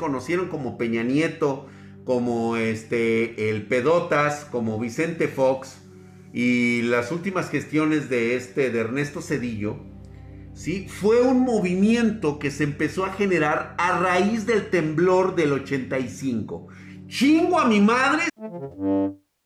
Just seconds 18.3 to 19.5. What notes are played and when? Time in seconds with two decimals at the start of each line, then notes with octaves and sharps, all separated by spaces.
18.39 A3
18.48 F3
18.56 C#3
18.65 F2
18.74 G2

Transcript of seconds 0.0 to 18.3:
conocieron como Peña Nieto, como este el Pedotas, como Vicente Fox y las últimas gestiones de este de Ernesto Cedillo, ¿sí? Fue un movimiento que se empezó a generar a raíz del temblor del 85 Chingo a mi madre